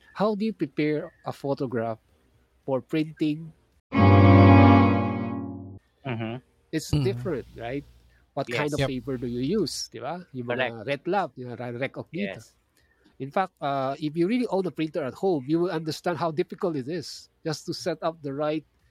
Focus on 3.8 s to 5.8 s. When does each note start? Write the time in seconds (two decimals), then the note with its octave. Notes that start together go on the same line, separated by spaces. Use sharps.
3.93 G2 A#2 C#4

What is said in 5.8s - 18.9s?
Mhm. It's Mhm. different, right? What Yes. kind of Yep. paper do you use? Di ba? Yung mga red lab, yung red dito. Yes. In fact, uh, if you really own a printer at home, you will understand how difficult it is just to set up the right